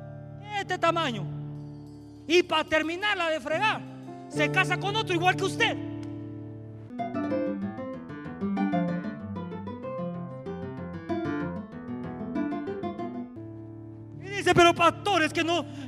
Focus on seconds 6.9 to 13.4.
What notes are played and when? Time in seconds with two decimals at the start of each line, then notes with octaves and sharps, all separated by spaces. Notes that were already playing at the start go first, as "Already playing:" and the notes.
Already playing: B3
6.98 B2 F5
7.14 D4 E5
7.24 D5
7.30 E4 C5
7.46 G3
7.62 A2
7.77 C4
7.93 E2
8.09 D3
8.25 E2
8.41 G3
8.56 D4 G5
8.72 F3 F5
8.88 D3 D5
9.04 A3 D5
9.20 G2
9.36 F3 B4
9.51 G2 A4
9.67 B3 B4
9.82 C3 C5
9.98 F3
10.14 C3
10.31 C4
10.46 F2 G4
10.62 C3
10.77 F2
10.93 E3
11.09 E4 F4
11.25 D3
11.40 F2
11.56 A3
11.72 E2
11.88 B2
12.03 E2
12.19 A3
12.35 D4 E4
12.51 D3 F4
12.67 D2 G4
12.83 A3 F4
12.98 B2 F4
13.14 B3 F4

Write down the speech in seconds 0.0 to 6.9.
Este tamaño. Y para terminarla de fregar, se casa con otro igual que usted.